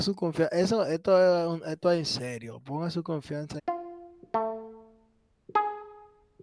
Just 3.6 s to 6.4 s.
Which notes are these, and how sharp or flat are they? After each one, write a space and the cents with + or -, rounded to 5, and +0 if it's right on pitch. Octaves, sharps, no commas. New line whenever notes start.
F4 -15
A3 +20
G#4 +10